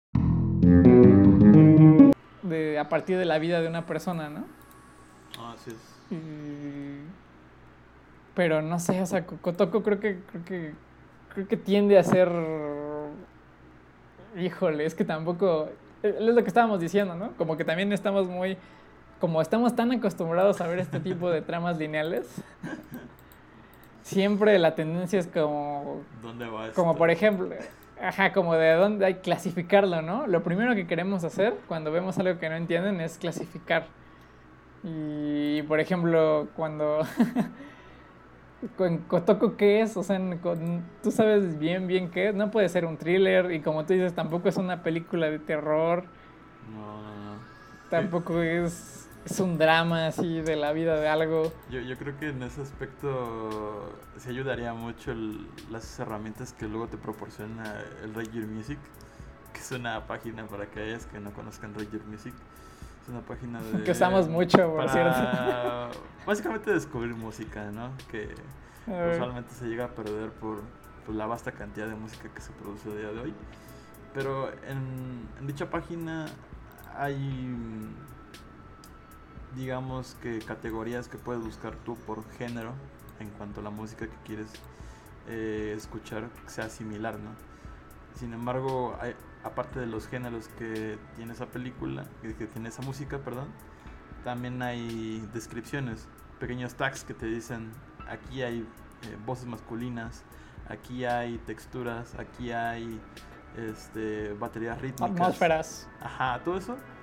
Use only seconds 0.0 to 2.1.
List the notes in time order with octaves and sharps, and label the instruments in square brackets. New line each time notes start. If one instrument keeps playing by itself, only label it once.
[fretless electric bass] E1
F2
B2
G2
E1
G#2
D#3
D#3
C#4